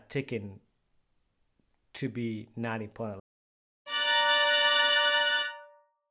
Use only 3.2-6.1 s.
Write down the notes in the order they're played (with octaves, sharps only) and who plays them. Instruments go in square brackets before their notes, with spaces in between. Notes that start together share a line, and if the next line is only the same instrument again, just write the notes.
[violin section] D5 A#5 F#6 A6